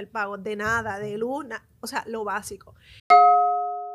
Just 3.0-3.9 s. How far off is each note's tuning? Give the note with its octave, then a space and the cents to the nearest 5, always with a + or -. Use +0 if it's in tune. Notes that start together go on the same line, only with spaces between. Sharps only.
G#4 +0 F5 +40 D#6 +40